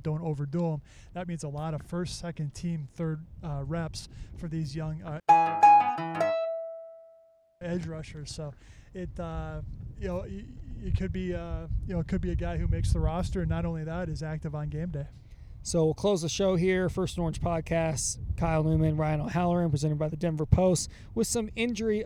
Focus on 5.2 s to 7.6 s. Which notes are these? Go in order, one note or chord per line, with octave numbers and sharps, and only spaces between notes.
E3 G#5
G#2
G#2 G#5
B3
E3
G#2
E5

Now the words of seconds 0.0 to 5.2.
don't overdo them. That means a lot of first, second team, third uh, reps for these young uh,